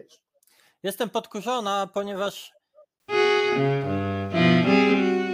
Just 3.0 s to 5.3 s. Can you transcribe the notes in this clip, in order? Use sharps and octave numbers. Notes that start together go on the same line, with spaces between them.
F#4 G#4
C#3
G2
B2 F3 E4
G3 C4 G#4
F#4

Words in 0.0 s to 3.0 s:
i. Jestem podkurzona, ponieważ e,